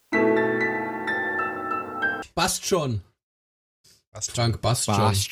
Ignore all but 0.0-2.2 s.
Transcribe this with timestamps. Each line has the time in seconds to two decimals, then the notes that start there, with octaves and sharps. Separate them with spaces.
0.12 B2 A3 E4 B6
0.36 A6
0.61 B6
1.07 A6
1.39 E6
1.71 E6
2.02 G6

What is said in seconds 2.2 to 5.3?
nicht. passt schon. Passt. Frank, passt schon. Passt